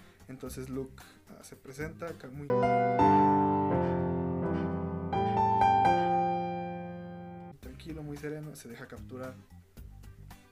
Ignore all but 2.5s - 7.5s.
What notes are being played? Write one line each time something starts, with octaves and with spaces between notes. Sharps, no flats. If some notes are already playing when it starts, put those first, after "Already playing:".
Already playing: B2 G3 B4
F5
G2 D3 G3 A5
F2 C3 F3
F2 E3 G3
A2 G3 G5
A5
G5
F3 G5